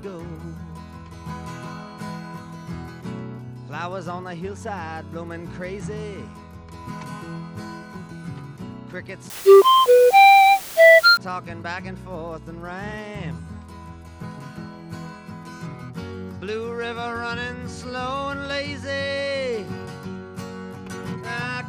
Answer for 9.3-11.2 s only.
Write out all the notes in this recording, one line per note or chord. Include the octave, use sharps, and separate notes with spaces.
G4
C6
B4
G5
E5
F6